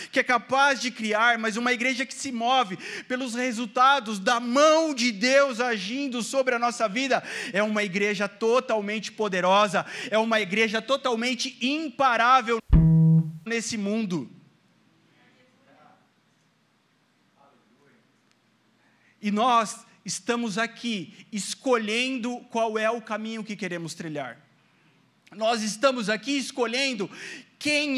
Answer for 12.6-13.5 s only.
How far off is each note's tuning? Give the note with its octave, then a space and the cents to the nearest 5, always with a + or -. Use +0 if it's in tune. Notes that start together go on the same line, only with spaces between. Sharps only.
E3 -40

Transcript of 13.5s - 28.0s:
nesse mundo. E nós estamos aqui escolhendo qual é o caminho que queremos trilhar. Nós estamos aqui escolhendo quem